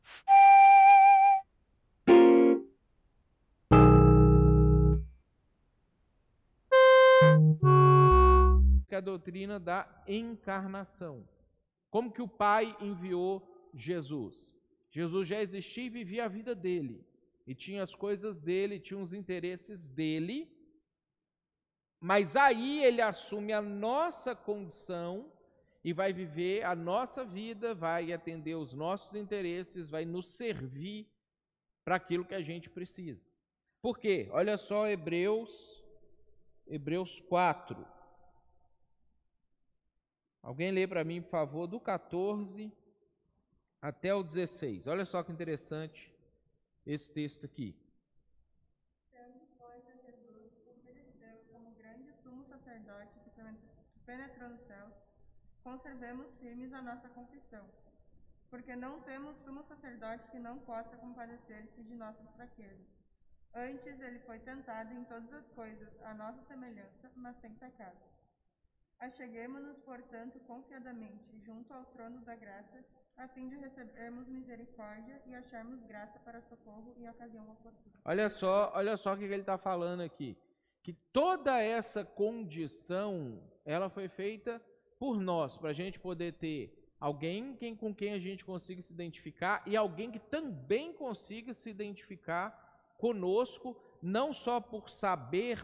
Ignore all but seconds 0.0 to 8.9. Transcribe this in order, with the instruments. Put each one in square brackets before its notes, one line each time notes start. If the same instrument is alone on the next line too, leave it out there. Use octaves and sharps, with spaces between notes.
[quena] G5
[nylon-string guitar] A#3 C#4 F4 G4 A#4 C5
[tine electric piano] B1 D#3 G#4 E6
[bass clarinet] C5
[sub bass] D#3
[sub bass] C#3 [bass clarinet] F#4
[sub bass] C2